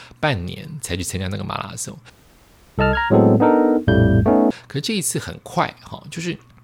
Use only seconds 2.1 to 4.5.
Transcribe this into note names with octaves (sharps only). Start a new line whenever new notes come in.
C2 A4 D#5 A5 F6
A#5 F6 G#6
A2 F#3 G#3 B3 C4 A4
B3 D4 D#4 A4 A#4
A#1 F2 A2 G3 A3 G6
A3 B3 C#4 D#4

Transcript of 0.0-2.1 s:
半年才去参加那个马拉松。